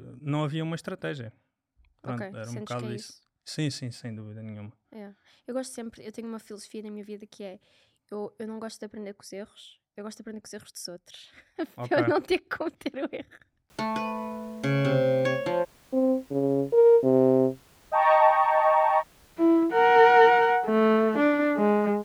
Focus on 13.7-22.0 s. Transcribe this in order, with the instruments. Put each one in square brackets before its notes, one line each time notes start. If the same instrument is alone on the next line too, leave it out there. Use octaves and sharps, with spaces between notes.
[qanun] A3
B4
C#3
C3
C#5
F3
[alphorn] C4
C#3
A#4
C3
[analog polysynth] D#5 G5 A5 A#5 C#6
[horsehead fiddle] E4
A#4 F#5
A3
D4
G#3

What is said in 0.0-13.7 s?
não havia uma estratégia. Pronto, Ok, era um sentes bocado que é isso. isso. Sim, sim, sem dúvida nenhuma. É. Eu gosto sempre, eu tenho uma filosofia na minha vida que é eu, eu não gosto de aprender com os erros, eu gosto de aprender com os erros dos outros. Ok. Para eu não ter que cometer o erro.